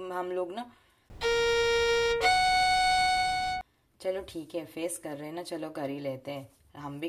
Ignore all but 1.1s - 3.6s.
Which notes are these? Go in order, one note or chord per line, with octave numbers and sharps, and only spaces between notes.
A#4
F#5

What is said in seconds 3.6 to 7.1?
चलो ठीक है फेस कर रहे हैं ना, चलो कर ही लेते हैं। हम भी